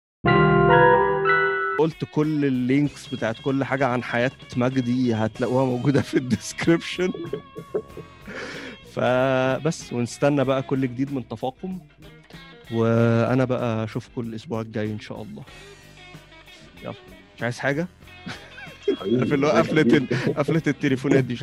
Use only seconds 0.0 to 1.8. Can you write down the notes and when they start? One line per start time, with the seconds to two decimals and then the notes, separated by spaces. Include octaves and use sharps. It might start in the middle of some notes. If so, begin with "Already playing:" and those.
0.24 C2 D#3 F4 G4 F6 B6
0.69 B4 A#5 B5 G#6
0.94 G4
1.25 E6 F#6 B6